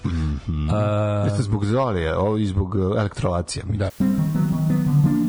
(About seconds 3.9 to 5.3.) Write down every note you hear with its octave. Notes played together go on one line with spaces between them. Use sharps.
G3 C4
D#3
F#3 B3
D#3
F#3 B3
D3
F3 A#3 D4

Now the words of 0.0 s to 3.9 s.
Mhm. A, Jeste zbog Zolije, ovo i zbog uh, elektrolacija mi Da.